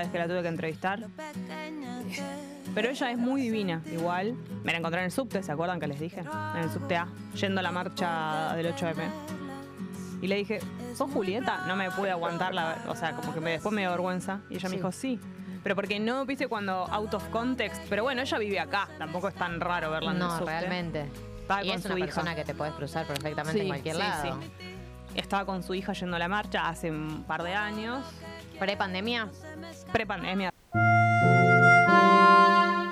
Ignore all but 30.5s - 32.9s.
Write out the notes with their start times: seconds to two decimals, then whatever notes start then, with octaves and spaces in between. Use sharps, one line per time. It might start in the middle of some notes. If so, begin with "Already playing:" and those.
30.75 A2 F5
31.21 B2 F3 A4
31.61 F5
31.87 F#3 G3 E4 F4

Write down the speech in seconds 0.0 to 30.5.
vez que la tuve que entrevistar. Pero ella es muy divina, igual. Me la encontré en el subte, ¿se acuerdan que les dije? En el subte A, yendo a la marcha del 8M. Y le dije, ¿sos Julieta? No me pude aguantar, la, o sea, como que me, después me dio vergüenza. Y ella me dijo, sí. Pero porque no, viste, cuando out of context. Pero bueno, ella vive acá, tampoco es tan raro verla en el No, realmente. Estaba y con es su una hija. persona que te puedes cruzar perfectamente Sí, en cualquier sí, lado. sí. estaba con su hija yendo a la marcha hace un par de años. Pre-pandemia. Prepandemia,